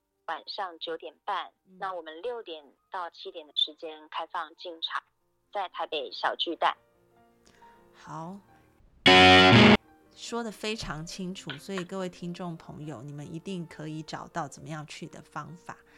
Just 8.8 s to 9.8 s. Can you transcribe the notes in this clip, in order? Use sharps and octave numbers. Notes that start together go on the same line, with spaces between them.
C#4 F#4
A#2 G#3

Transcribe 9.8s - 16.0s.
说的非常清楚，所以各位听众朋友，你们一定可以找到怎么样去的方法。